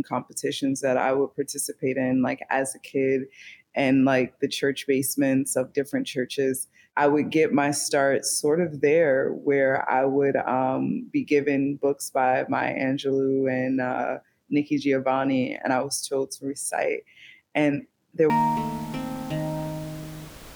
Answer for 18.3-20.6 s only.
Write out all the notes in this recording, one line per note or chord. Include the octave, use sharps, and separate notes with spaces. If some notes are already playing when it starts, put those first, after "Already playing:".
Already playing: D#3 A#3 A#4
A3
C4
D#3